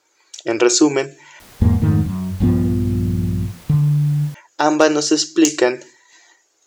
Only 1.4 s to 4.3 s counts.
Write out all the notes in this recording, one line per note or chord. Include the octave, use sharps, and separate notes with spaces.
E2 G#2 A#3
F2 G#2 D#3 A3
F#2
A#1 G2 F3 B3
D3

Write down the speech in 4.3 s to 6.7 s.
ambas nos explican,